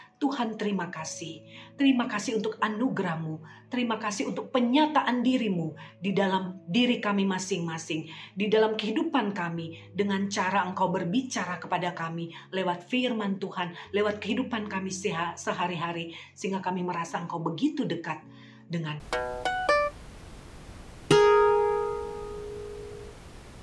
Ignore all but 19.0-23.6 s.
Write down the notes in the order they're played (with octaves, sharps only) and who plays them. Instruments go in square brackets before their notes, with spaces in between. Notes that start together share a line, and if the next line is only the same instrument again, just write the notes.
[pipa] B2
F#5
D5
[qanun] G#4 A#4